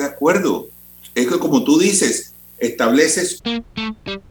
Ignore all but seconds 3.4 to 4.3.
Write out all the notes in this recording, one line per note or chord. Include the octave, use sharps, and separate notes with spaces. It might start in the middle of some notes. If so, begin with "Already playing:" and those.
A#3
A3
G3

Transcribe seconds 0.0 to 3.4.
acuerdo. Es que como tú dices, estableces